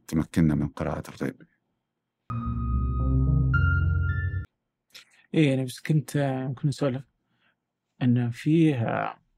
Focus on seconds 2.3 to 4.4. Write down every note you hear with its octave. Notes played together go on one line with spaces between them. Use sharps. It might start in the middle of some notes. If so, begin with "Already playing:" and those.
Already playing: A#2 F3 D#6
C2
C2
C3
D#3
F2 F6
D#3
G2 A6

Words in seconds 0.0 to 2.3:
تمكننا من قراءة الغيب.